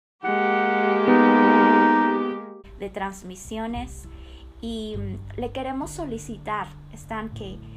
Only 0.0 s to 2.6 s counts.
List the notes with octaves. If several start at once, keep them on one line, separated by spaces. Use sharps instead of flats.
G#3 A#3 G4 F#5
B3 D#4